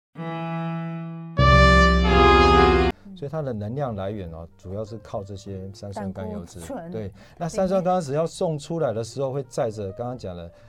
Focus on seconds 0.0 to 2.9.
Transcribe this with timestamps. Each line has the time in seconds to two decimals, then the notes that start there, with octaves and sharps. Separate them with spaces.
0.17 E3
1.39 C2 C3 F3 D5
2.06 E2 C3 F4 G#4
2.53 F4 F#4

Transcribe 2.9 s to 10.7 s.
嗯、所以他的能量来源哦，主要是靠这些三酸甘油脂。对，那三酸甘油脂要送出来的时候，会载着刚刚讲的